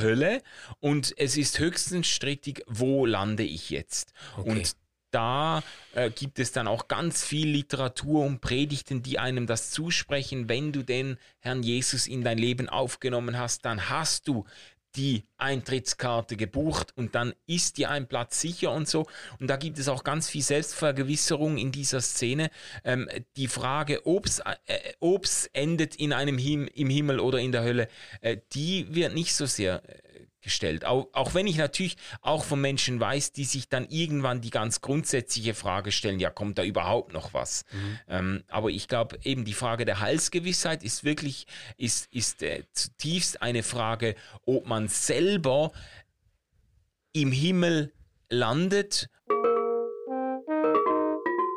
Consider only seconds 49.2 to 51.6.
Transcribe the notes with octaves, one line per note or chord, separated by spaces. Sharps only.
A#3 G#4
A#4
G#4
C4
D#4
A#4
G#4
D#4 F#4
F4
F#4